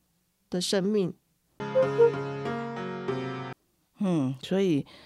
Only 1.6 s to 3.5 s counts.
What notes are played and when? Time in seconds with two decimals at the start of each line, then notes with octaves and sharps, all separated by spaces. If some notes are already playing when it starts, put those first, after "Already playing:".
Already playing: C#3 F3 G#3
1.75 C5
1.83 C#3
1.98 A#4
2.14 C#3
2.45 A#3
2.76 F#3
3.08 C3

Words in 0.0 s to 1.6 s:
的生命，